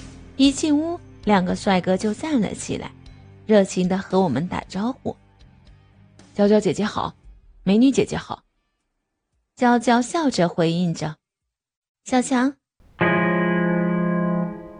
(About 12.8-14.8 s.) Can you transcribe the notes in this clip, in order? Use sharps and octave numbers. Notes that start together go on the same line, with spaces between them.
F3 G#3 E4 F4 C#5 D#5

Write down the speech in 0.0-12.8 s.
一进屋，两个帅哥就站了起来，热情的和我们打招呼：“娇娇姐姐好。”美女姐姐好，娇娇笑着回应着：“小强、